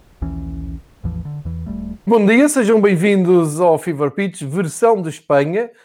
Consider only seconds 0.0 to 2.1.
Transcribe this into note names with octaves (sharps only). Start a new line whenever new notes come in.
A#1 D#2 E3 C#4
A1 E2 E3 F3
D3
E2 E3
D#1 E2 G3 A3